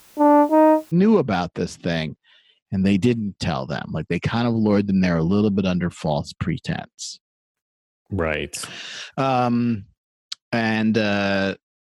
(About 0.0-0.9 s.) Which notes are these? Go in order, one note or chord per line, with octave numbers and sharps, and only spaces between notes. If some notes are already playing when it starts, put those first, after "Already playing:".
D4
D#4